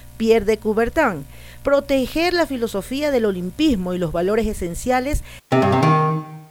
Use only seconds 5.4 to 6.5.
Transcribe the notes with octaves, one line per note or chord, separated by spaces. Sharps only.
C3
G2
C3
D#3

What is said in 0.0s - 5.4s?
Pierre de Coubertin, proteger la filosofía del olimpismo y los valores esenciales